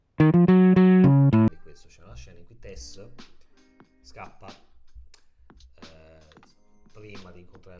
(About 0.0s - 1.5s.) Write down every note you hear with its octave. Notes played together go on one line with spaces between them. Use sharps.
D#3
F3
F#3
F#3
C#3
A2